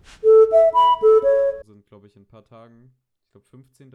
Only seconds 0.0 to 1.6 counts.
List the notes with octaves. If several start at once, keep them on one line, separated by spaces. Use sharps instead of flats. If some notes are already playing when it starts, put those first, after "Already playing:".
A4
E5
B5
A4
C#5